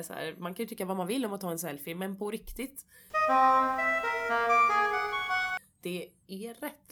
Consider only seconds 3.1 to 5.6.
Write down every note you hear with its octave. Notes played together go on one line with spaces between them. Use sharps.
D#5
C4
E5
A#4
A#3
D6
G#4
F#5
C#6
F#5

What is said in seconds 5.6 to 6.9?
det är rätt